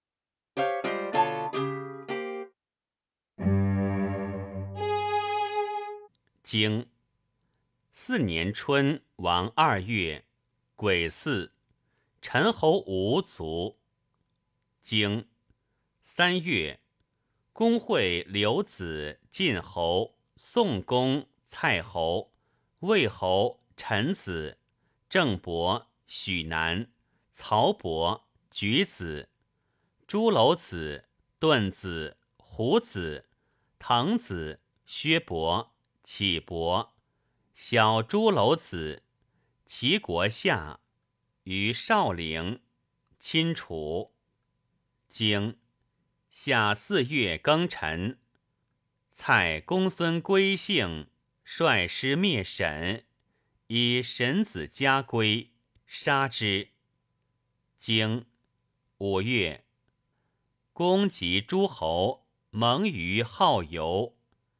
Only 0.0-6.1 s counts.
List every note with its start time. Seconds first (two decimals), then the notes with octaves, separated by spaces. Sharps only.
0.57 G4 C5 C#5 F5
0.84 G3 G#3 F4 C5 D5
1.13 B2 D3 F4 A4 C#5 A5
1.53 C#3 C4 G4 G#4
2.08 A#3 G4 C5
3.41 G2
4.77 G#4